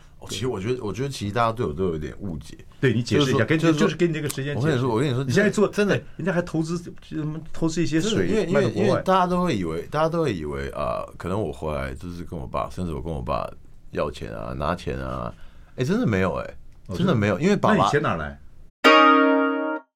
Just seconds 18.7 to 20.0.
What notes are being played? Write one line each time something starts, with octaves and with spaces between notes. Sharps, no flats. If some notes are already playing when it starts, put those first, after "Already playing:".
C#4 D#4 A#4 D#5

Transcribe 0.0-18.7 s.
其实我觉得，我觉得其实大家对我都有点误解。对，你解释一下，跟就是就是给你这个时间。我跟你说，我跟你说，你现在做真的，人家还投资什么投资一些水，因为因为因为大家都会以为，大家都会以为啊，可能我回来就是跟我爸，甚至我跟我爸要钱啊，拿钱啊，哎，真的没有，哎，真的没有，因为爸爸钱哪来？